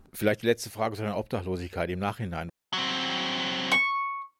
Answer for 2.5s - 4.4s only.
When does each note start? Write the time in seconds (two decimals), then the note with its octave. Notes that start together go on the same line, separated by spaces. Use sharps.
2.73 F#3 C4
3.72 C#6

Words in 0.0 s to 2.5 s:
Vielleicht die letzte Frage zu deiner Obdachlosigkeit im Nachhinein.